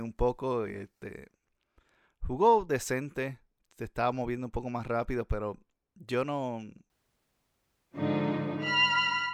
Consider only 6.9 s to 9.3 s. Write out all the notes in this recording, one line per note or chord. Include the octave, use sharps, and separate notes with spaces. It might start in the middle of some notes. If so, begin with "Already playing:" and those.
G#2 D3 F3 D#4
B5 F6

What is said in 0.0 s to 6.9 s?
un poco. Este, jugó decente, se estaba moviendo un poco más rápido, pero yo no,